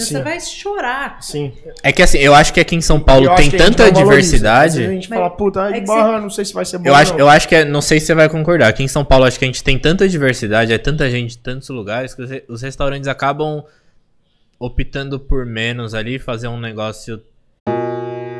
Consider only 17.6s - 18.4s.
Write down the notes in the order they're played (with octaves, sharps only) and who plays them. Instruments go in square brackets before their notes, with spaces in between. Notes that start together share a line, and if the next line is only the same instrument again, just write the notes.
[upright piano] B2 [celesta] F4 A#4 D#5 G#5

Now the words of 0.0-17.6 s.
você vai chorar. Sim. É que assim, eu acho que aqui em São Paulo Eu tem a tanta valoriza. Diversidade. vezes A gente Mas fala, puta, é barra, não sei se vai ser bom. Eu acho, não. eu acho que é, não sei se você vai concordar. Aqui em São Paulo, acho que a gente tem tanta diversidade, é tanta gente, tantos lugares, que os restaurantes acabam optando por menos ali, fazer um negócio.